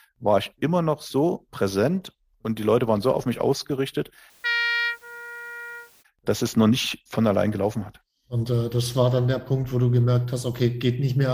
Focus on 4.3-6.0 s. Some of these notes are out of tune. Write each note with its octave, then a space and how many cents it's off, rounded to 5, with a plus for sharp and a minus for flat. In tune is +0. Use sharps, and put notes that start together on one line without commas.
A#4 +20
A#4 +30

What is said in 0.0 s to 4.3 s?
war ich immer noch so präsent und die Leute waren so auf mich ausgerichtet,